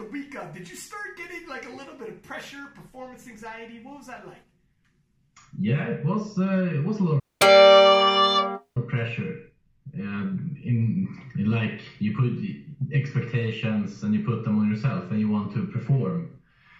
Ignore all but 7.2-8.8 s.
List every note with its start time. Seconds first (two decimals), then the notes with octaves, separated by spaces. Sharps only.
7.42 G3 A#3 D5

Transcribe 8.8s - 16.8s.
of pressure. Um, in, in like you put expectations and you put them on yourself and you want to perform.